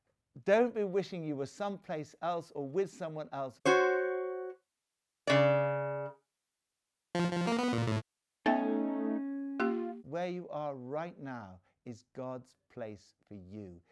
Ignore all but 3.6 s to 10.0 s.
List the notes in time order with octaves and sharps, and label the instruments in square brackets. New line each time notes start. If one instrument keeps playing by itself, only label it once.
[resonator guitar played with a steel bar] F#4 C5 C#5
C#3 D5
[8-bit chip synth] F3
F3
A#3
B3
A#2
A2
[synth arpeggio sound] A3 D#4 [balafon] B3 E5 G5 [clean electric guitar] C#4
[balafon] A#3 G4 [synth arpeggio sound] F4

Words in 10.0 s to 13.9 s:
Where you are right now is God's place for you.